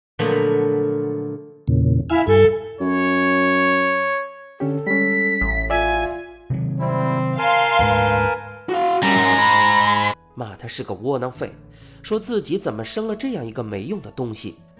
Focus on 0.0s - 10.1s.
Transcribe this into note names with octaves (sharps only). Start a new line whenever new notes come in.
A#2 D3 F3 F#3 A3 B3
E2 A#2 C#3
E4 E5 F5 G#5
G2 A4 G#5
F#2 C#5
D3 C#4 G4 A4
G3 G#3 C#4 B6
A1
F4 D5 E5 G#5
C3 D#3 F#3
G3 C4 E4
A#4 F5 G#5 A5 C6
D2 G#2 B4
F#4 F5
G3 C#4 A#4 A#5
G#2 G#3
B5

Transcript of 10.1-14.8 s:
骂他是个窝囊废，说自己怎么生了这样一个没用的东西，